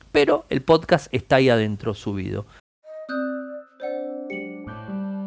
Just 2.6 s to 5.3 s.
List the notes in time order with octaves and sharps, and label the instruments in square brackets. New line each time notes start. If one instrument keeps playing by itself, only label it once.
[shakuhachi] D#5
[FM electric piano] C4 E6 [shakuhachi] D5 [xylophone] D#6 F#6 G6
[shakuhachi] D4 [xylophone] C5 D5 F#5
[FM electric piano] F#3 G#3 G4 [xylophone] C#7 F#7
[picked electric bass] A2 [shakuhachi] A5 [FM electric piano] D6 F#6 G6
[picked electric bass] G3